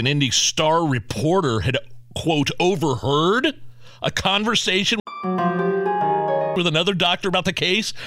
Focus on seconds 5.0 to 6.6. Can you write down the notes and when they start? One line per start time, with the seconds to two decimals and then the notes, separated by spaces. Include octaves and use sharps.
5.07 D6
5.23 F#3
5.38 F3
5.59 G4
5.86 G#4
6.01 D#3
6.28 C#5
6.41 D#5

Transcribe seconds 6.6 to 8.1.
with another doctor about the case